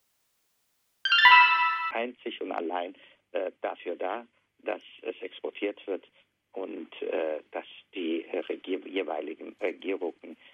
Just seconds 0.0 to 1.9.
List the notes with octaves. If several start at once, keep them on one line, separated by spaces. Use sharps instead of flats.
G6
F6
A6
B5
E6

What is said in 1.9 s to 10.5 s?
einzig und allein äh, dafür da, dass es exportiert wird und äh, dass die Regier jeweiligen Regierungen